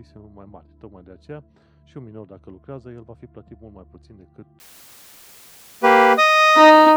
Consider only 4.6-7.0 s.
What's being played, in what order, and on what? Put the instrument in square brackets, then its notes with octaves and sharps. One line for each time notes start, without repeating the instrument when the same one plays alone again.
[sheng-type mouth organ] A#3 G4 B4
D#5 D#6
[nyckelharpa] D#4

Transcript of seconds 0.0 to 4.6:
sunt mult mai mari. Tocmai de aceea și un minor dacă lucrează, el va fi plătit mult mai puțin decât